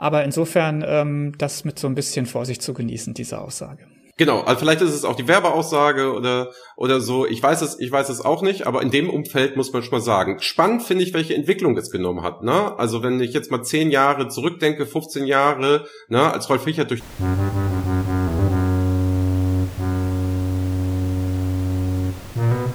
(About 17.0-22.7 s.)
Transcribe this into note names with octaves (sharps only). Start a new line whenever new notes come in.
F#2
G2
G2
F#2
F#2
F#2
E2
G2
F#2
F#2
A#2
B2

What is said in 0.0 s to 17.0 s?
Aber insofern ähm, das mit so ein bisschen Vorsicht zu genießen, diese Aussage. Genau, also vielleicht ist es auch die Werbeaussage oder oder so. Ich weiß es, ich weiß es auch nicht, aber in dem Umfeld muss man schon mal sagen. Spannend finde ich, welche Entwicklung es genommen hat. Ne? Also wenn ich jetzt mal zehn Jahre zurückdenke, 15 Jahre, ne, als Rolf Fichert durch